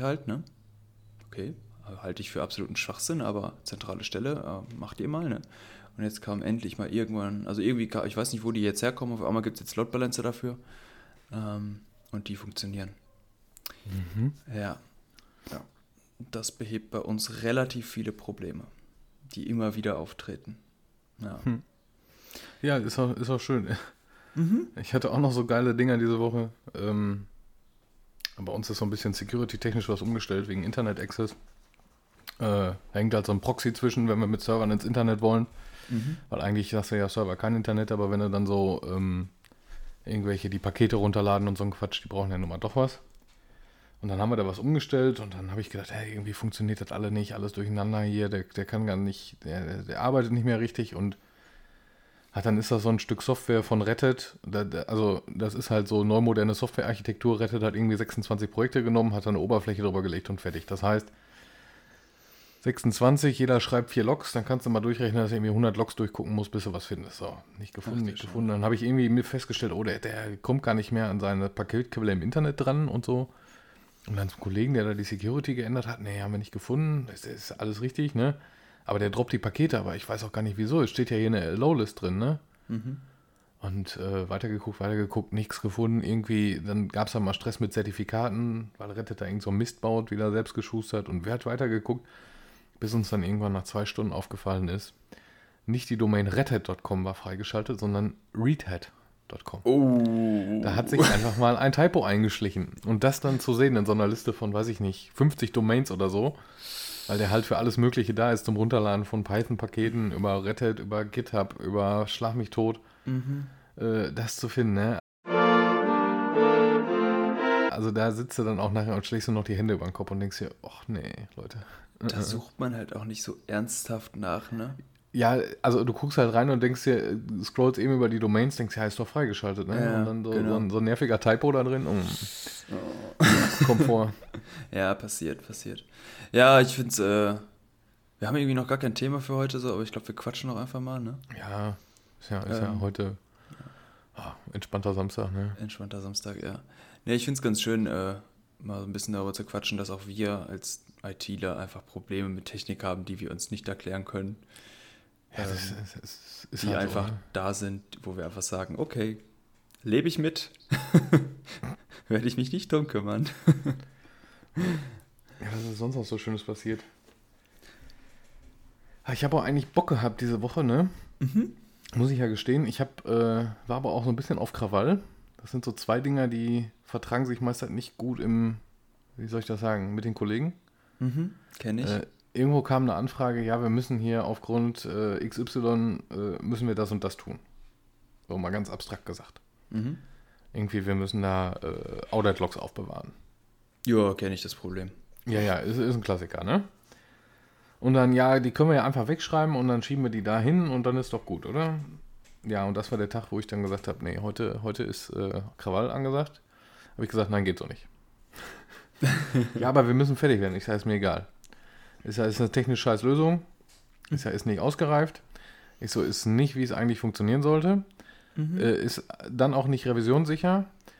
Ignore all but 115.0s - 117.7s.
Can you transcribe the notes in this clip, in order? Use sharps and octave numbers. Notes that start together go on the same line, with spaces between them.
F3 A#3 F4 A4 D5
G3 A#3 D4
E3 A#3 D4 A4
F3 A3 C4 F4
C4 E4 A#4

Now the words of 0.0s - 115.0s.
halt, ne? Okay, halte ich für absoluten Schwachsinn, aber zentrale Stelle, äh, macht ihr mal, ne? Und jetzt kam endlich mal irgendwann, also irgendwie, ich weiß nicht, wo die jetzt herkommen, auf einmal gibt es jetzt Load Balancer dafür. Ähm, und die funktionieren. Mhm. Ja. ja. Das behebt bei uns relativ viele Probleme, die immer wieder auftreten. Ja. Hm. Ja, ist auch, ist auch schön. Mhm. Ich hatte auch noch so geile Dinger diese Woche. Ähm, bei uns ist so ein bisschen security-technisch was umgestellt wegen Internet-Access. Äh, hängt halt so ein Proxy zwischen, wenn wir mit Servern ins Internet wollen. Mhm. Weil eigentlich hast du ja Server kein Internet, aber wenn du dann so ähm, irgendwelche die Pakete runterladen und so ein Quatsch, die brauchen ja nun mal doch was. Und dann haben wir da was umgestellt und dann habe ich gedacht, hey, irgendwie funktioniert das alle nicht, alles durcheinander hier, der, der kann gar nicht, der, der arbeitet nicht mehr richtig und ach, dann ist das so ein Stück Software von Rettet. also das ist halt so neumoderne Softwarearchitektur. Rettet hat irgendwie 26 Projekte genommen, hat da eine Oberfläche drüber gelegt und fertig. Das heißt, 26, jeder schreibt vier Logs, dann kannst du mal durchrechnen, dass du irgendwie 100 Logs durchgucken musst, bis du was findest. So, nicht gefunden, Ach, nicht gefunden. Dann habe ich irgendwie festgestellt, oh, der, der kommt gar nicht mehr an seine Paketquelle im Internet dran und so. Und dann zum Kollegen, der da die Security geändert hat, nee, haben wir nicht gefunden, das ist alles richtig, ne? Aber der droppt die Pakete, aber ich weiß auch gar nicht wieso. Es steht ja hier eine Low-List drin, ne? Mhm. Und äh, weitergeguckt, weitergeguckt, nichts gefunden. Irgendwie, dann gab es da mal Stress mit Zertifikaten, weil Rettet da irgend so Mist baut, wieder selbst geschustert. Und wer hat weitergeguckt, bis uns dann irgendwann nach zwei Stunden aufgefallen ist, nicht die Domain redhead.com war freigeschaltet, sondern readhead.com. Oh. Da hat sich einfach mal ein Typo eingeschlichen. Und das dann zu sehen in so einer Liste von, weiß ich nicht, 50 Domains oder so, weil der halt für alles Mögliche da ist zum Runterladen von Python-Paketen über Rettet, über GitHub, über Schlag mich tot. Mhm. Äh, das zu finden, ne?